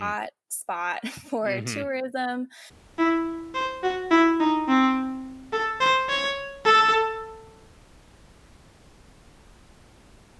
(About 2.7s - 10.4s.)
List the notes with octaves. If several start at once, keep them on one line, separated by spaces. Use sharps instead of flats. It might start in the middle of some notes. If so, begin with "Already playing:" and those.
E4
C5
F#4
E4
D#4
C4
A4
C5
C#5
A4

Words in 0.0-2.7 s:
hot spot for mm-hmm. tourism.